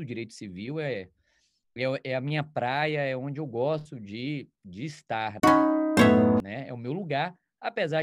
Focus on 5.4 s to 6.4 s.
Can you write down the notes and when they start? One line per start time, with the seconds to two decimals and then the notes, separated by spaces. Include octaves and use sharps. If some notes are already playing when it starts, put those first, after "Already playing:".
5.43 C#4 D#4 F#4 B5
5.97 F#2 A2 B3 C5 C#5 E5